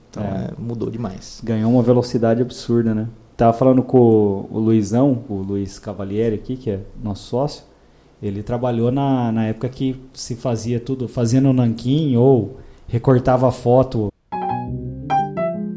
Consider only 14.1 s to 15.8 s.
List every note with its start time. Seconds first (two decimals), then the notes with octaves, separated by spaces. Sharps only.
14.32 F#3 G#5
14.42 G5
14.49 B2 G#5
14.67 C2
14.85 C4
15.02 D3
15.10 G5
15.18 G3
15.36 F3 E5
15.54 G#3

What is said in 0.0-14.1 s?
Então é. É, mudou demais. Ganhou uma velocidade absurda, né? Tava falando com o Luizão, o Luiz Cavalieri aqui, que é nosso sócio. Ele trabalhou na, na época que se fazia tudo, fazia no Nanquim ou recortava foto,